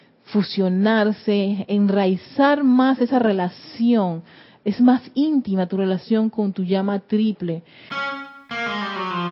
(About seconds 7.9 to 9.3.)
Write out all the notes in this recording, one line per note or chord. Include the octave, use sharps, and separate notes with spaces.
C#4
A#3
G#3
G3
F#3
F3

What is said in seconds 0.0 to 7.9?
fusionarse, enraizar más esa relación. Es más íntima tu relación con tu llama triple.